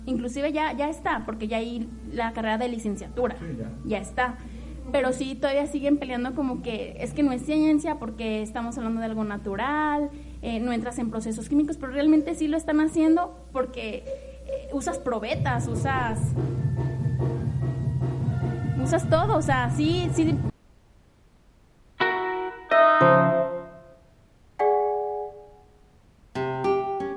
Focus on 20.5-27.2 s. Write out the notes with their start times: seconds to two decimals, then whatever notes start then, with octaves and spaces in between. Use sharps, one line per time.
22.00 E4 F#4 A#4
22.71 D#4 D#5 E5
23.01 C#3 F3 C5
24.59 G#4 D5 F#5 G#5
26.35 C3
26.64 G4
27.00 C#4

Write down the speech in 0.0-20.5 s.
Inclusive ya, ya está, porque ya hay la carrera de licenciatura. Sí, ya. ya está. Pero sí, todavía siguen peleando como que es que no es ciencia porque estamos hablando de algo natural, eh, no entras en procesos químicos, pero realmente sí lo están haciendo porque eh, usas probetas, usas usas todo, o sea, sí, sí,